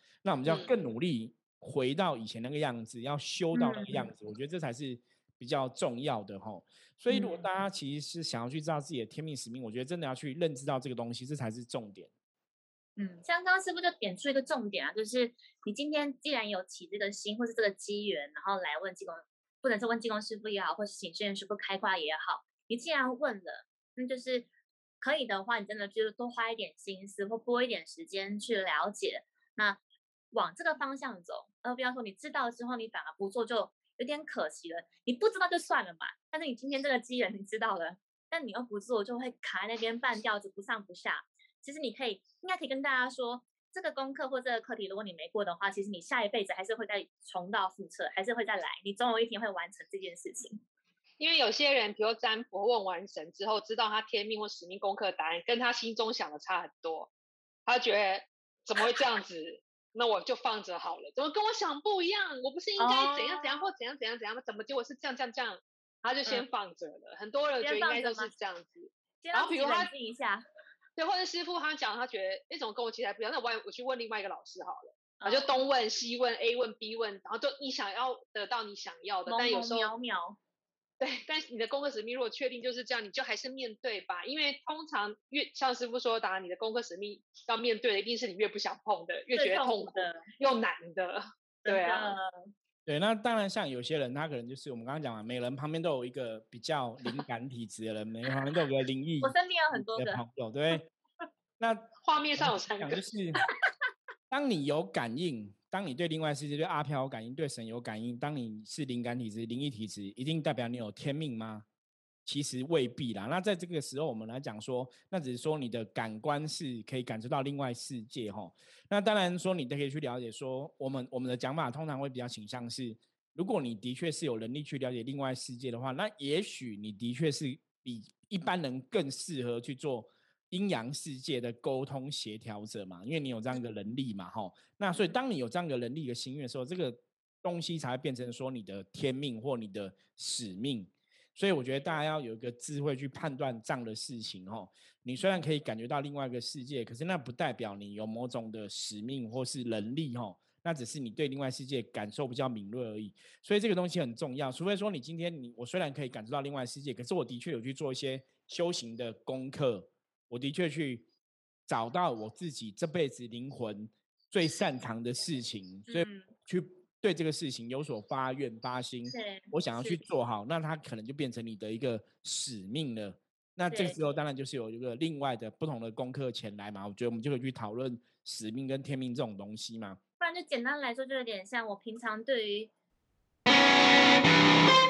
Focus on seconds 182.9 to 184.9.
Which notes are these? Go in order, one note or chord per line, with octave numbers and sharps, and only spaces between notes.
B3 C#4
G2 E3
C5 C6